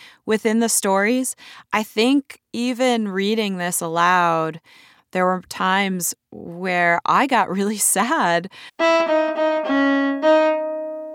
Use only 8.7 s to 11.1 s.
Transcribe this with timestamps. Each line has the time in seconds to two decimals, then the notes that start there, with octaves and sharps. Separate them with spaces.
8.80 E4
9.08 D#4
9.37 D#4
9.65 C#4
10.23 D#4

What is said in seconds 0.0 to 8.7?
within the stories. I think even reading this aloud, there were times where I got really sad,